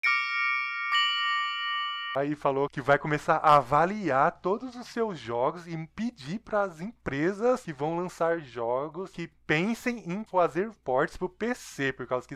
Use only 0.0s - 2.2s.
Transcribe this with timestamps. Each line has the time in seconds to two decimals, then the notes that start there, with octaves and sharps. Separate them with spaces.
0.03 D6 F6 A#6 C#7 D7
0.92 D6 A#6 F#7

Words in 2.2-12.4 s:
Aí falou que vai começar a avaliar todos os seus jogos e pedir para as empresas que vão lançar jogos que pensem em fazer ports pro PC, por causa que,